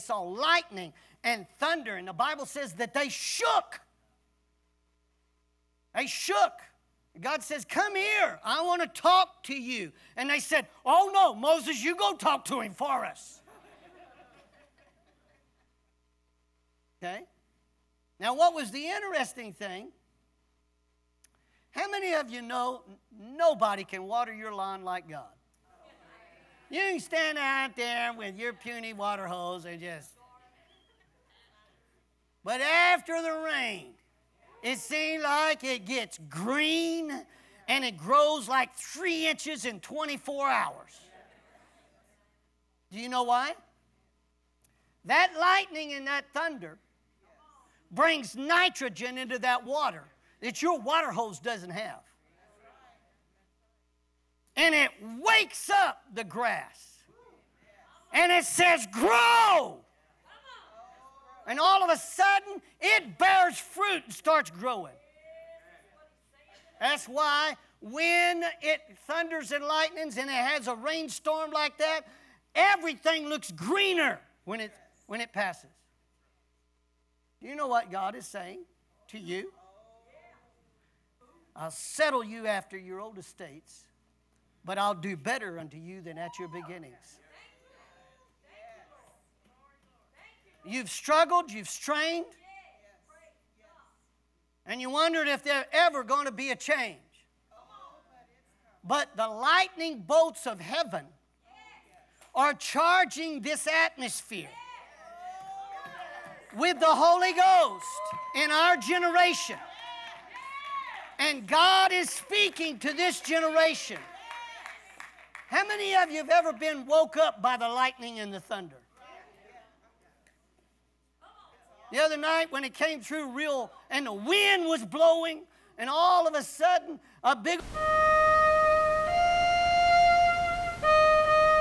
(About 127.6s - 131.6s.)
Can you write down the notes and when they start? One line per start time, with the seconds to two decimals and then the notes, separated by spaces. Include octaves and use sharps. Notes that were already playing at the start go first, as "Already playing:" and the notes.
127.80 D#5
129.10 F5
130.84 D#5
131.27 D#5